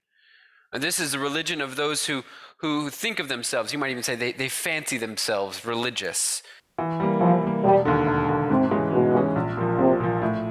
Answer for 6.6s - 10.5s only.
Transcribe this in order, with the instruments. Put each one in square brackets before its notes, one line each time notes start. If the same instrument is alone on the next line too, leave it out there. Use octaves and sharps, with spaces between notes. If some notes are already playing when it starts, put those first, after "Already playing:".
[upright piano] E3
G3 A#3
[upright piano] E3 [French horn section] F3
[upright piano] G3 A#3
[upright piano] E1 [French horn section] G3
[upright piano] D#2 D3
E1
D#2 D3
[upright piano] G#2 [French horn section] C3
[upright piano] E3 G#3 C#4
[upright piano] G#2 [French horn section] B2
[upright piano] E3 G#3 C#4
A#1
A#2 F3
[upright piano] A#1 [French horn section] C3
[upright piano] A#2 F3
A2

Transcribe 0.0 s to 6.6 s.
And this is the religion of those who, who think of themselves, you might even say they, they fancy themselves religious